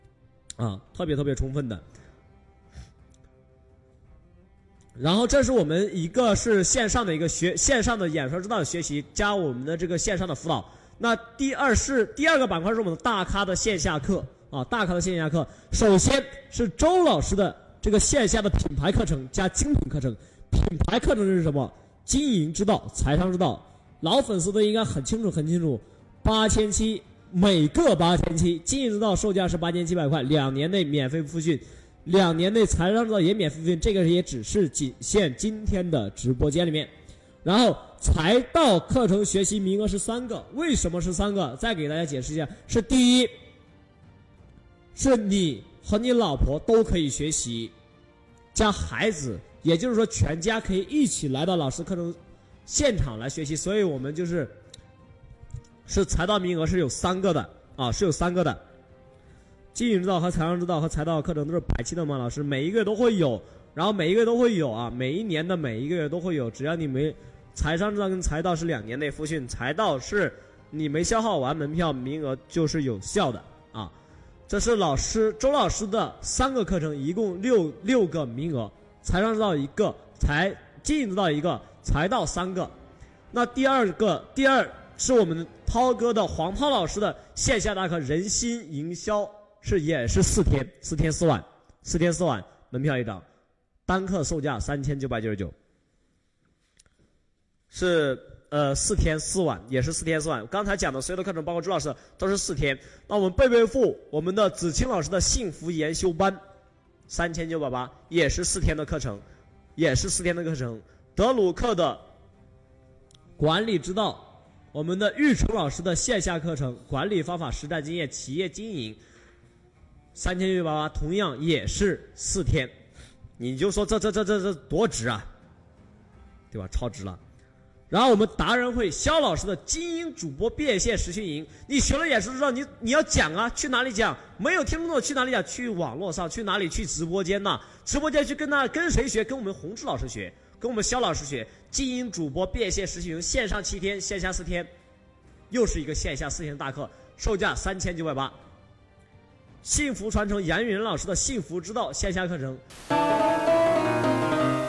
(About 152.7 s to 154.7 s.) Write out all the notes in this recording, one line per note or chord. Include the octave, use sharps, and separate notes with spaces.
E3 D4
A3
D#4
E3
A#2 E4
F#3
D#4
A#2
C4 D#4
D#3
D#4
C3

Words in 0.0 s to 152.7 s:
啊特别特别充分的。然后这是我们一个是线上的一个学线上的演说之道的学习，加我们的这个线上的辅导。那第二是第二个板块是我们的大咖的线下课啊，大咖的线下课。首先是周老师的这个线下的品牌课程加精品课程。品牌课程是什么？经营之道，财商之道。老粉丝都应该很清楚，很清楚，八千七每个八千七，经营之道售价是八千七百块，两年内免费复训，两年内才让到也免费复训，这个也只是仅限今天的直播间里面。然后财道课程学习名额是三个，为什么是三个？再给大家解释一下，是第一，是你和你老婆都可以学习，加孩子，也就是说全家可以一起来到老师课程。现场来学习，所以我们就是是财道名额是有三个的啊，是有三个的。经营之道和财商之道和财道课程都是百期的嘛，老师每一个月都会有，然后每一个月都会有啊，每一年的每一个月都会有，只要你没财商之道跟财道是两年内复训，财道是你没消耗完门票名额就是有效的啊。这是老师周老师的三个课程，一共六六个名额，财商之道一个，财经营之道一个。财道三个，那第二个第二是我们涛哥的黄涛老师的线下大课人心营销是也是四天四天四晚四天四晚门票一张，单课售价三千九百九十九，是呃四天四晚也是四天四晚。刚才讲的所有的课程包括朱老师都是四天。那我们贝贝付我们的子清老师的幸福研修班三千九百八也是四天的课程，也是四天的课程。德鲁克的管理之道，我们的玉成老师的线下课程管理方法实战经验企业经营，三千六百八同样也是四天，你就说这这这这这多值啊，对吧？超值了。然后我们达人会肖老师的精英主播变现实训营，你学了也是知道你你要讲啊，去哪里讲？没有听懂去哪里讲？去网络上，去哪里？去直播间呐？直播间去跟那跟谁学？跟我们洪志老师学。跟我们肖老师学精英主播变现实训营，线上七天，线下四天，又是一个线下四天大课，售价三千九百八。幸福传承杨云老师的幸福之道线下课程，